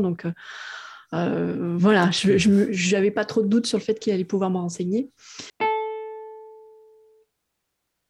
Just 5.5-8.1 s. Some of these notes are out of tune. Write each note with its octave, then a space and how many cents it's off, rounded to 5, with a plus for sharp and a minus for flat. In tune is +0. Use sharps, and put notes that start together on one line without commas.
A4 -10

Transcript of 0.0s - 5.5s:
Donc, euh, euh, voilà, je n'avais pas trop de doutes sur le fait qu'il allait pouvoir me renseigner.